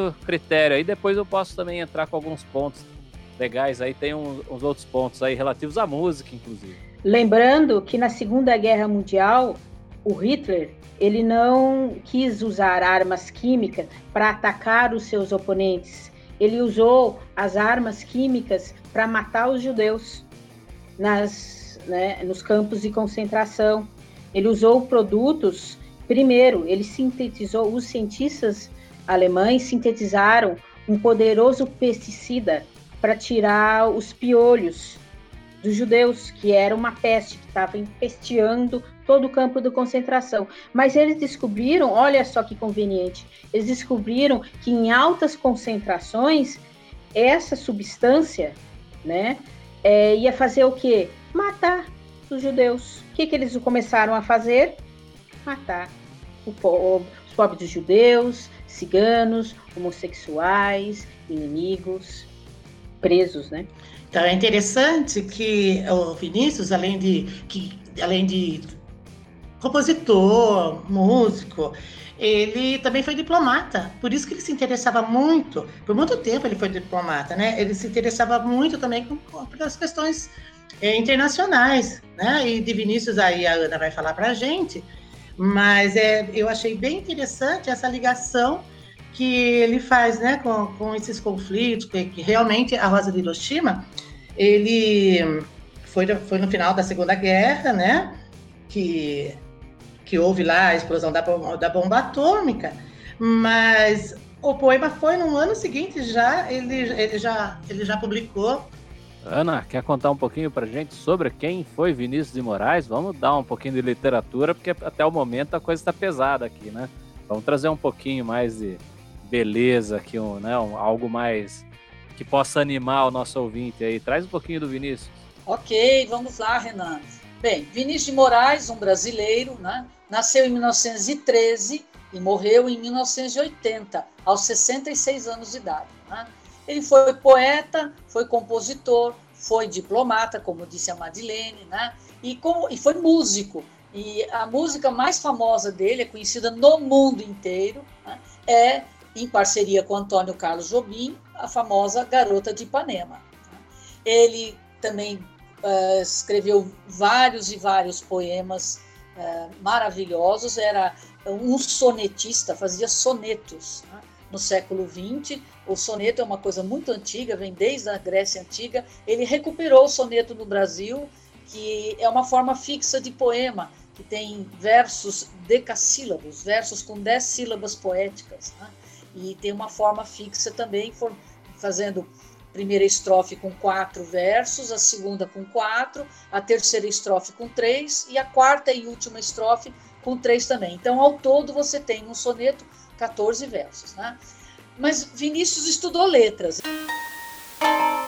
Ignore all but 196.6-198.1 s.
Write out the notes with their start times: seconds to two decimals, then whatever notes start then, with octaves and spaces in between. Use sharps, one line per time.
196.64 D#4
196.89 A#5
197.61 C4 D#4 A4 D5
197.80 A#5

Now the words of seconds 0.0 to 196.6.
o critério aí, depois eu posso também entrar com alguns pontos legais aí, tem uns, uns outros pontos aí relativos à música, inclusive. Lembrando que na Segunda Guerra Mundial, o Hitler ele não quis usar armas químicas para atacar os seus oponentes. Ele usou as armas químicas para matar os judeus nas, né, nos campos de concentração. Ele usou produtos. Primeiro, ele sintetizou, os cientistas alemães sintetizaram um poderoso pesticida para tirar os piolhos dos judeus, que era uma peste que estava empesteando todo o campo de concentração. Mas eles descobriram, olha só que conveniente, eles descobriram que em altas concentrações essa substância, né, é, ia fazer o quê? Matar os judeus. O que, que eles começaram a fazer? Matar o, os pobres judeus, ciganos, homossexuais, inimigos, presos, né? Então é interessante que o Vinícius, além de, que, além de compositor, músico, ele também foi diplomata. Por isso que ele se interessava muito, por muito tempo ele foi diplomata, né? Ele se interessava muito também com, com as questões é, internacionais, né? E de Vinícius aí a Ana vai falar para a gente, mas é, eu achei bem interessante essa ligação que ele faz, né, com, com esses conflitos, que, que realmente a Rosa de Hiroshima, ele foi, foi no final da Segunda Guerra, né? Que, que houve lá a explosão da, da bomba atômica, mas o poema foi no ano seguinte já, ele, ele, já, ele já publicou. Ana, quer contar um pouquinho pra gente sobre quem foi Vinícius de Moraes? Vamos dar um pouquinho de literatura, porque até o momento a coisa está pesada aqui, né? Vamos trazer um pouquinho mais de beleza aqui, um, né? Um, algo mais que possa animar o nosso ouvinte aí. Traz um pouquinho do Vinícius. Ok, vamos lá, Renan. Bem, Vinícius de Moraes, um brasileiro, né? Nasceu em 1913 e morreu em 1980, aos 66 anos de idade. Né? Ele foi poeta, foi compositor, foi diplomata, como disse a Madeleine, né? e, com, e foi músico. E a música mais famosa dele, é conhecida no mundo inteiro, né? é, em parceria com Antônio Carlos Jobim, a famosa Garota de Ipanema. Né? Ele também uh, escreveu vários e vários poemas uh, maravilhosos, era um sonetista, fazia sonetos. Né? No século XX, o soneto é uma coisa muito antiga, vem desde a Grécia Antiga. Ele recuperou o soneto no Brasil, que é uma forma fixa de poema, que tem versos decassílabos, versos com dez sílabas poéticas. Né? E tem uma forma fixa também, fazendo primeira estrofe com quatro versos, a segunda com quatro, a terceira estrofe com três e a quarta e última estrofe com três também. Então, ao todo, você tem um soneto 14 versos. Né? Mas Vinícius estudou letras,